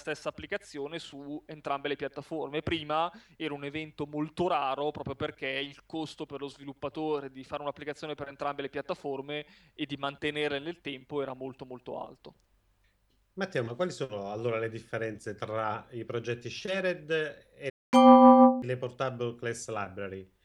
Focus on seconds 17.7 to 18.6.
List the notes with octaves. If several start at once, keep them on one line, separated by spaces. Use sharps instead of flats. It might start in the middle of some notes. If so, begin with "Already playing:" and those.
B3 C5 G5 B5 D6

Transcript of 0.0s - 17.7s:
stessa applicazione su entrambe le piattaforme. Prima era un evento molto raro proprio perché il costo per lo sviluppatore di fare un'applicazione per entrambe le piattaforme e di mantenere nel tempo era molto molto alto. Matteo, ma quali sono allora le differenze tra i progetti shared e